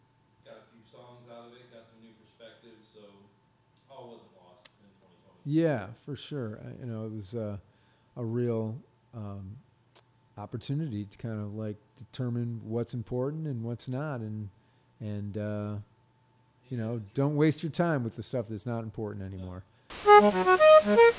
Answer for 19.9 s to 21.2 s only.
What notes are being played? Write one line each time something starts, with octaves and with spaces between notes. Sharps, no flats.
G#4
G#3
F#3
F#4
D#5
G#3
A#4